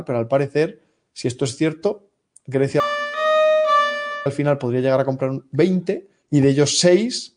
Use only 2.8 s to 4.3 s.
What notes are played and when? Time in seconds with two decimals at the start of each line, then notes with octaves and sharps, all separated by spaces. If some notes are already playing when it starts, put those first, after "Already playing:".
Already playing: D5
3.15 D#5
3.67 D5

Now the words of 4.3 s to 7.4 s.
al final podría llegar a comprar 20 y de ellos 6